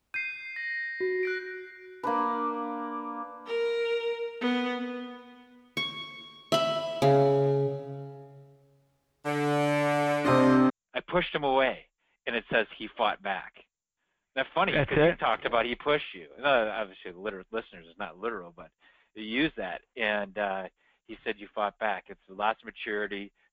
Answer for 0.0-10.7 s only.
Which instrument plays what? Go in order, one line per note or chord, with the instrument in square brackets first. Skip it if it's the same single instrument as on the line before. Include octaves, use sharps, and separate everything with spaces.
[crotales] G6 C7 [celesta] D#7
[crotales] A#6
[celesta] F#4
[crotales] F#6 A#6 D7
[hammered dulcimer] A#3 D4 B4
[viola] A#4
B3
[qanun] C#6
E5 B5
C#3
[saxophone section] D3
[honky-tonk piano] C3 D4 [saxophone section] F4 D#5